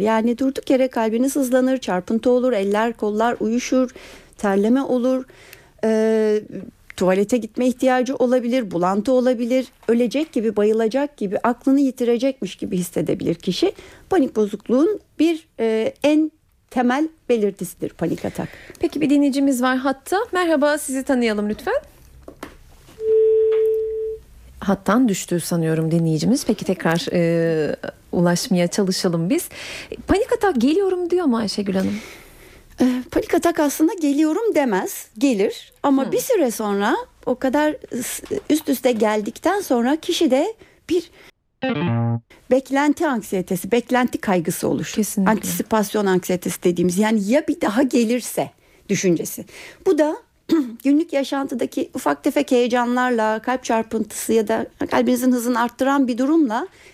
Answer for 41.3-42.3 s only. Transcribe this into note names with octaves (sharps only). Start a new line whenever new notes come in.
C4
A#3
D3
F3
A#2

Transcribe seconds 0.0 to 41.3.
Yani durduk yere kalbiniz hızlanır, çarpıntı olur, eller kollar uyuşur, terleme olur, e, tuvalete gitme ihtiyacı olabilir, bulantı olabilir, ölecek gibi, bayılacak gibi, aklını yitirecekmiş gibi hissedebilir kişi. Panik bozukluğun bir e, en temel belirtisidir panik atak. Peki bir dinleyicimiz var hatta. Merhaba sizi tanıyalım lütfen. Hattan düştü sanıyorum dinleyicimiz. Peki tekrar e, ulaşmaya çalışalım biz. Panik atak geliyorum diyor mu Ayşegül Hanım? E, panik atak aslında geliyorum demez, gelir ama bir süre sonra o kadar üst üste geldikten sonra kişide bir